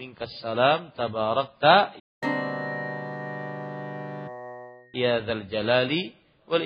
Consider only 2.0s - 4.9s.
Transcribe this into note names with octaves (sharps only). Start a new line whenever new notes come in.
B2 D3 G3 A#3 C4 D4 A#6